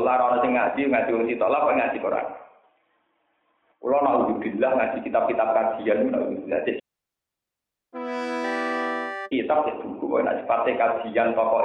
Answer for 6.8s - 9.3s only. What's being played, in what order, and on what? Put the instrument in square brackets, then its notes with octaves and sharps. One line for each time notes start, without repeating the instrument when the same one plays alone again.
[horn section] B3 E4
[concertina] G4 D5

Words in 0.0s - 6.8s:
lara ana sing ngaji, ngaji wong ditolak kok ngaji Quran. Kula naudzubillah ngaji kitab-kitab kajian naudzubillah. Jadi